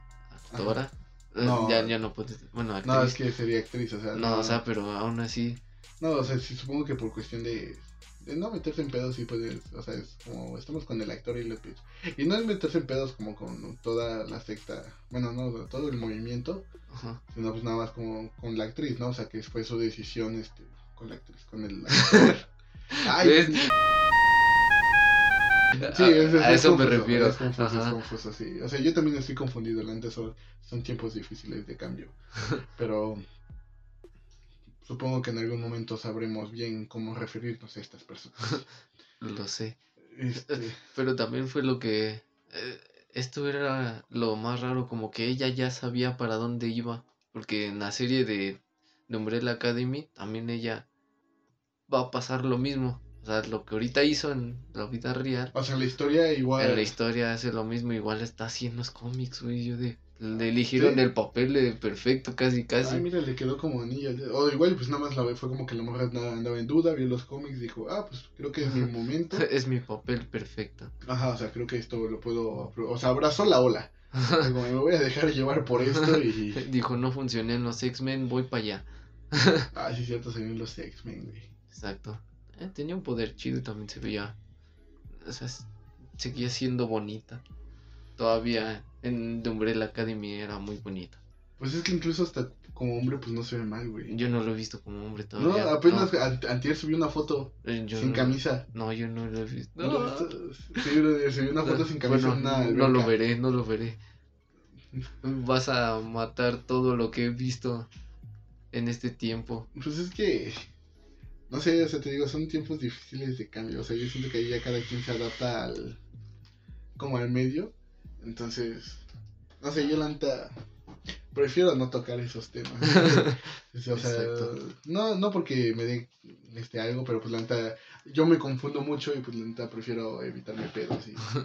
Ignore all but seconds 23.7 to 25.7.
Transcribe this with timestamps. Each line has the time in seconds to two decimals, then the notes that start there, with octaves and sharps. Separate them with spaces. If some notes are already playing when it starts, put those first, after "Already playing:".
Already playing: D#5
24.12 A#5
24.70 G#5
24.82 A#5
24.93 G#5
25.30 G5
25.40 G#5
25.50 G5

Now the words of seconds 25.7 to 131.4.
sí, A- es, es a eso me confuso, refiero. Es confuso, es confuso, sí. O sea, yo también estoy confundido, la neta, son, son tiempos difíciles de cambio. Pero supongo que en algún momento sabremos bien cómo referirnos a estas personas. Lo sé. Este, Pero también fue lo que... eh, esto era lo más raro, como que ella ya sabía para dónde iba. Porque en la serie de, de Umbrella Academy también ella va a pasar lo mismo. O sea, lo que ahorita hizo en la vida real, O sea, la historia igual. en la historia hace lo mismo, igual está así en los cómics, güey. Yo de. Le eligieron Sí. el papel de perfecto, casi, casi. Ay, mira, le quedó como anillo. O igual, pues nada más la fue como que la mujer andaba, andaba en duda, vio los cómics, dijo, ah, pues creo que es mi momento. Es mi papel perfecto. Ajá, o sea, creo que esto lo puedo. O sea, abrazó la ola. Como me voy a dejar llevar por esto y. Dijo, no funcioné en los X-Men, voy para allá. Ah, sí, cierto, salieron los X-Men, güey. Exacto. Eh, tenía un poder chido y también se veía. O sea, seguía siendo bonita. Todavía en The Umbrella Academy era muy bonita. Pues es que incluso hasta como hombre, pues no se ve mal, güey. Yo no lo he visto como hombre No, todavía. apenas no. an- antier subí una foto Eh, yo sin no- camisa. No, yo no lo he visto. ¿No visto? Sí, subí una foto sin camisa Bueno, en una no lo veré, no lo veré. Vas a matar todo lo que he visto en este tiempo. Pues es que, no sé, o sea, te digo, son tiempos difíciles de cambio. O sea, yo siento que ahí ya cada quien se adapta al, como al medio. Entonces, no sé, yo la neta, prefiero no tocar esos temas. O sea, Exacto. no, no porque me dé este, algo, pero pues la neta, yo me confundo mucho y pues la neta prefiero evitarme pedos y